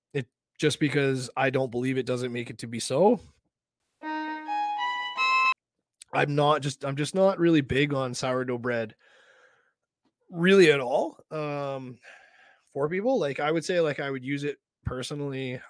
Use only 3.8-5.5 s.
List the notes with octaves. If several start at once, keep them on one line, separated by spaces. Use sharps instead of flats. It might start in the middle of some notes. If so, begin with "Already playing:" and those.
D#4
G#5
B5
C6 E6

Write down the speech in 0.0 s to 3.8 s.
just because I don't believe it doesn't make it to be so.